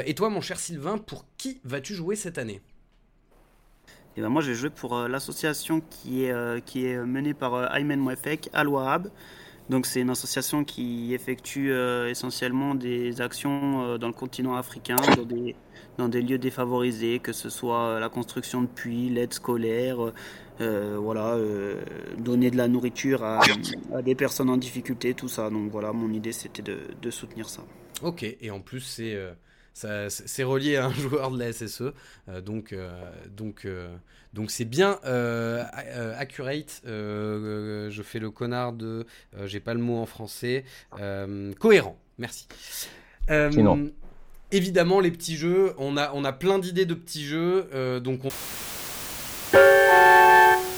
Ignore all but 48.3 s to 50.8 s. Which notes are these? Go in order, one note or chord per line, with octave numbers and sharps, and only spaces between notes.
G4 A4 C#5 G5 F6
F#4 A5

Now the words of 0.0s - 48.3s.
toi, mon cher Sylvain, pour qui vas-tu jouer cette année? Eh ben moi, j'ai joué pour l'association qui est, menée par Aymen Mouefek, Al Wahab. Donc c'est une association qui effectue euh, essentiellement des actions euh, dans le continent africain, dans des, lieux défavorisés, que ce soit euh, la construction de puits, l'aide scolaire, voilà, donner de la nourriture à, des personnes en difficulté, tout ça. Donc voilà, mon idée c'était de soutenir ça. Ok, et en plus c'est c'est relié à un joueur de la SSE, euh, donc euh, donc euh, donc c'est bien accurate. je fais le connard de, j'ai pas le mot en français, cohérent. Merci. Sinon. Évidemment, les petits jeux, on a, on a plein d'idées de petits jeux, donc on